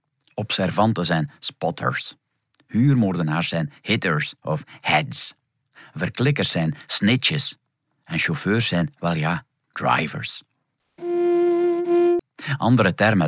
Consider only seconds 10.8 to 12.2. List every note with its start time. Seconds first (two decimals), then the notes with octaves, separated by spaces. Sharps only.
11.03 F4
11.87 F4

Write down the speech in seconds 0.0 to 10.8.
Observanten zijn spotters. Huurmoordenaars zijn hitters of heads. Verklikkers zijn snitches. En chauffeurs zijn, wel ja, drivers.